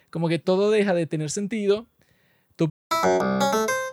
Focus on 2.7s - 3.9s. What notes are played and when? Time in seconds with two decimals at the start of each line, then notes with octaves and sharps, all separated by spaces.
2.91 E4
3.03 F#2
3.20 C2
3.41 C#4
3.53 A3
3.68 C5